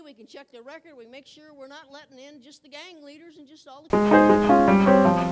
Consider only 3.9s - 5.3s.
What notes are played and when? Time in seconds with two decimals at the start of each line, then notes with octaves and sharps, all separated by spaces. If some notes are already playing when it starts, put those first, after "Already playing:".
3.93 G#3
4.11 D#4 G#4 C5
4.29 G#3
4.49 C#4 F4
4.68 G3
4.86 C4 G4 C#5
5.05 F3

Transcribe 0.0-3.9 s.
We can check their record. We make sure we're not letting in just the gang leaders and just all the